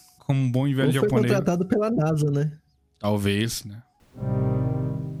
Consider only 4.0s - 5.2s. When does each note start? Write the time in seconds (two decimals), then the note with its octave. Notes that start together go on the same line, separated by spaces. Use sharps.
4.18 A1 C3 D#3 G3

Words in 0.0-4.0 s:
Como um bom e velho ou foi japonês. contratado pela NASA, né? Talvez, né?